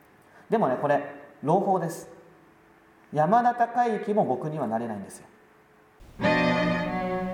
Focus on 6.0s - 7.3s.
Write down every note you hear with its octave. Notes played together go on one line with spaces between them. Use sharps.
B2 F3 D4 D#5
F#3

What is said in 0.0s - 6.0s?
でもねこれ朗報です。山田孝之も僕にはなれないんですよ。